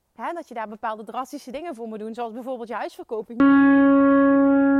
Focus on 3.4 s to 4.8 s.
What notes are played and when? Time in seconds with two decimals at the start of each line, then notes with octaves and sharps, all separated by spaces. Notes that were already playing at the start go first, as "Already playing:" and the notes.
Already playing: C#4